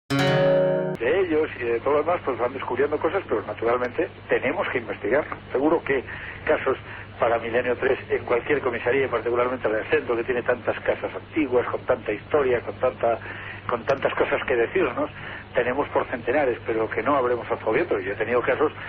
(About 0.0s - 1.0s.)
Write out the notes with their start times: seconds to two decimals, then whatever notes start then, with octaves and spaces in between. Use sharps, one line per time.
0.10 C#3
0.19 F#3
0.27 D#3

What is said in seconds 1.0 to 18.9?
de ellos y de todo lo demás, pues van descubriendo cosas, pero naturalmente tenemos que investigar. Seguro que casos para Milenio 3 en cualquier comisaría, y particularmente en el centro, que tiene tantas casas antiguas, con tanta historia, con tanta con tantas cosas que decirnos, tenemos por centenares, pero que no habremos absorbido. Yo he tenido casos